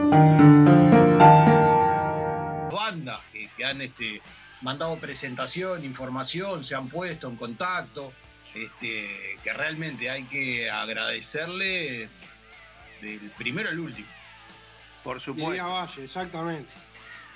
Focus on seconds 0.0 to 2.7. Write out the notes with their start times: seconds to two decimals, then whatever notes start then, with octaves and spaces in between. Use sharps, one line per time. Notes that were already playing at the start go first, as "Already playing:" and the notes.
Already playing: D4
0.12 D#3
0.39 D3
0.66 F3
0.92 A#3
1.20 D#3 F5 A5
1.47 A#3